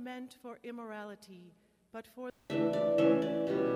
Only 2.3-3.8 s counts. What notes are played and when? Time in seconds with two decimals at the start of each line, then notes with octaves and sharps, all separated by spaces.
2.50 E3 A3 D4 E5
2.73 D5
2.98 E3 A3 C#4 E5
3.22 D5
3.47 B2 G3 C#4